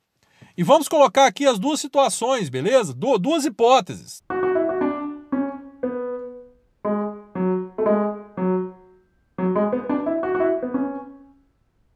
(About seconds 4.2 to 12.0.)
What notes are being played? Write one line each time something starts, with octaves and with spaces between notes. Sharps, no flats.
F#4
F#4
E4
F#4
D4
C#4
B3
G#3
F#3
A3
G#3
F#3
F#3
G#3
B3
D4
E4
F#4
F#4
E4
B3
C#4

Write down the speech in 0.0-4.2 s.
E vamos colocar aqui as duas situações, beleza? Du duas hipóteses.